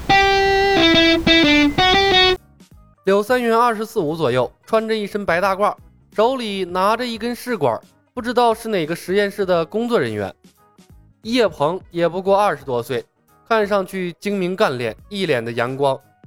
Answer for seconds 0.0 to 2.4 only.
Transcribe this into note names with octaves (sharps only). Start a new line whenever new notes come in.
G4
E4
E4
E4
D4
F#4
G4
F#4